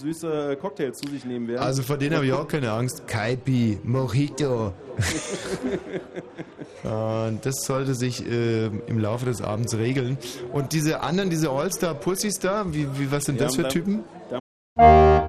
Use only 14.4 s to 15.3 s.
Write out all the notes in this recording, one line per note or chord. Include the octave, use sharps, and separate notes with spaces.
D#2 D#3 A#3 F5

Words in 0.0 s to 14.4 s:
süße Cocktails zu sich nehmen werden. Also vor denen habe ich auch keine Angst. Kaipi, Mojito. Und das sollte sich äh, im Laufe des Abends regeln. Und diese anderen, diese All-Star-Pussys da, wie, wie, was sind Ja, das für da, Typen? Da